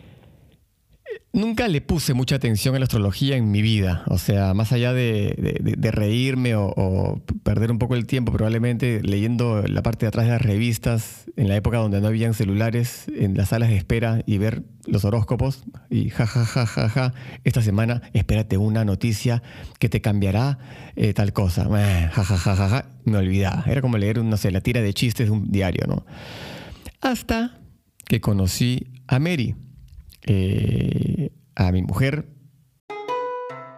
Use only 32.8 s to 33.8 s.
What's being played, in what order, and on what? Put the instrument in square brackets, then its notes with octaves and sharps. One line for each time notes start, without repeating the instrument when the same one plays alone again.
[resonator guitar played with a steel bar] G#4
B4
C3